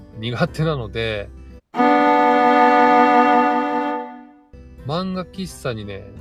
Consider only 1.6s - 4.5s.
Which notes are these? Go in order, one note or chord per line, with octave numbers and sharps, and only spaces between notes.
B3 D4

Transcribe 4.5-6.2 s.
漫画喫茶にね、